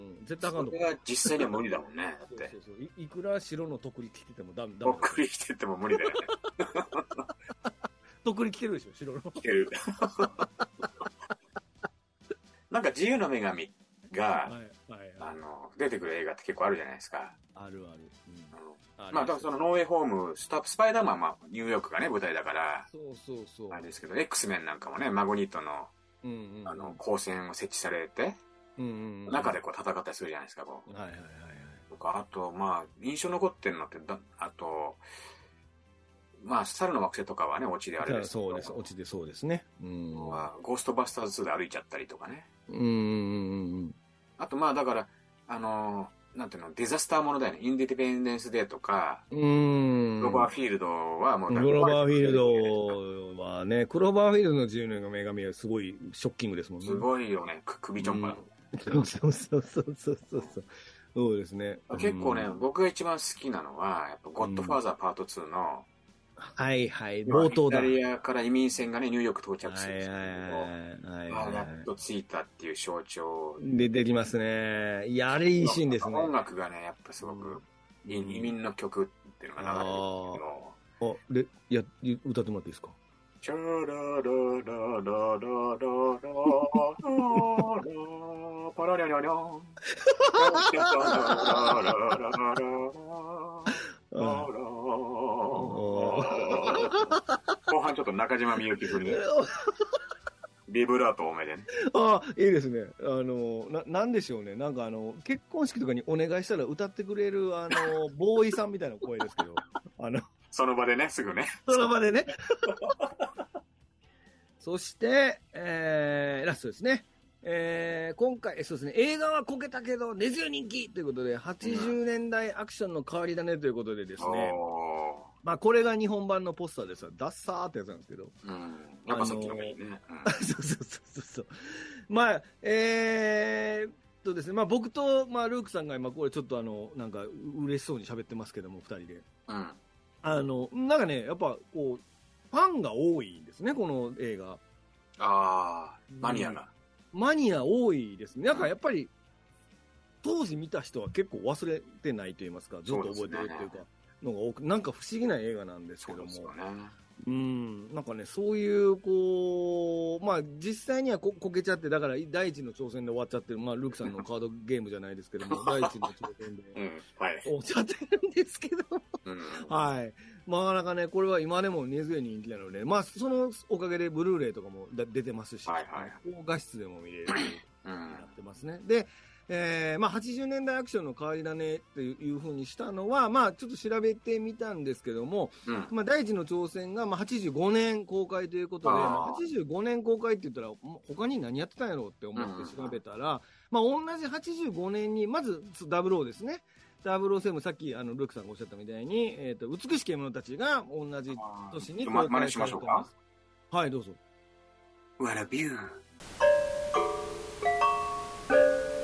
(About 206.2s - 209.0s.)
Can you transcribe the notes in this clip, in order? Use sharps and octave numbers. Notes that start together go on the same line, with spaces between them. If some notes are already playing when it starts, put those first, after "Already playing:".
C#5 D5 A#5 C6
F4 G#4 A4 F#5 C6 D6
G#4 F5
A#5 C#6 D6
C#4 A4 C5 D5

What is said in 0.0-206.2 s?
ん。絶対あかんとこそれが実際には無理だもんね。だって。そうそうそういいくら白のとくり着ててもダメ、ダメぼっ。くりしてても無理だよね。とくり着てるでしょ、白の。いける。なんか自由の女神はいが、はいはい。あの、出てくる映画って結構あるじゃないですか。あるある。うん、まあ、だからそのノーウェイホーム、スタスパイダーマンはまあニューヨークがね、舞台だから、そうそうそう。あれですけど、X メンなんかもね、マゴニートの、うんうん、あの、光線を設置されて、うんうんうん、中でこう戦ったりするじゃないですか、こう。はいはいはいはい。とか、あと、まあ、印象残ってるのってだ、あと、まあ、猿の惑星とかはね、オチであれですけどそうです。落ちてそうですね。うん。まあゴーストバスターズ2で歩いちゃったりとかね。うんうんうんうん。あと、まあ、だから、あの、なんていうの、デザスターものだよね。インディペンデンスデーとか、うーん。ロバーフィールドはもう、クローバーフィールドはね、クローバーフィールドの自由の女神はすごいショッキングですもんね。すごいよね、く首ちょんぱ。そうそうそうそうそうそう。そうですね。結構ね、うん僕が一番好きなのは、やっぱ、ゴッドファーザーパート2の、はいはい、冒頭だ。イタリアから移民船がね、ニューヨーク到着するんですけど、はいはいはいやはっと着いたっていう象徴。い。出てきますね。いや、あれいいシーンですね。音楽がね、やっぱすごく、い移民の曲っていうのが流れてるけど、あ、で、いや、歌ってもらっていいですか？チャラララララララララパラリャリャリャンチャラララララララ後半ちょっと中島みゆき風に、ビブラート多めでね。あ、いいですね。あの、な、なんでしょうね。なんかあの、結婚式とかにお願いしたら歌ってくれる、あの、ボーイさんみたいな声ですけど、あの、その場でね、すぐね。その場でね。そして、えー、ラストですね。えー、今回、えそうですね、映画はこけたけど、根強い人気ということで、80年代アクションの変わり種ということでですね、お まあ、これが日本版のポスターですわ。ダッサーってやつなんですけど。ーうん。やっぱさっきのね。そうそうそうそうそう。まあ、えーっとですね、まあ僕と、まあルークさんが今これちょっとあの、なんか嬉しそうに喋ってますけども、二人で。うん。うん。あの、なんかね、やっぱこう、ファンが多いんですね、この映画。ああ、マニアが。マニア多いですね。なんかやっぱり、当時見た人は結構忘れてないと言いますか、ずっと覚えてるっていうか、のが多く、なんか不思議な映画なんですけども。そうん、なんかね、そういう、こう、まあ、実際にはここけちゃって、だから、第一の挑戦で終わっちゃってる、まあ、ルークさんのカードゲームじゃないですけども、 第一の挑戦でうん。はい。終わっちゃってるんですけど、うん。はい。まあ、なかなかね、これは今でも根強い人気なので、まあ、そのおかげでブルーレイとかもだ出てますし、はいはい高画質でも見れるよう。うになんってますね。で、えーまあ、80年代アクションの変わり種っていうふうにしたのは、まあ、ちょっと調べてみたんですけども、うん。まあ、第一の挑戦が、まあ、85年公開ということで、あーまあ、85年公開って言ったら、他に何やってたんやろうって思って調べたら、まあ、同じ85年に、まず、00ですね。007、さっき、あの、ルークさんがおっしゃったみたいに、えっ、と、美しき獣たちが同じ 年にま公開真似しましょうされてますか。はい、どうぞ。What a view